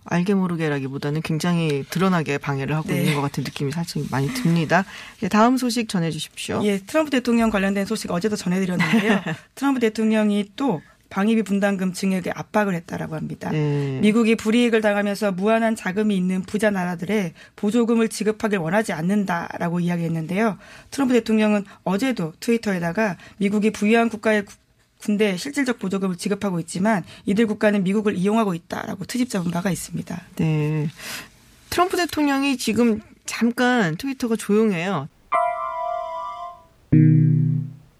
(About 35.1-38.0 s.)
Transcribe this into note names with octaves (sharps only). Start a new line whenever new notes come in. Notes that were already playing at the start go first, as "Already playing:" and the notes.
E5 F5 B5 C6 D6
B2 D#3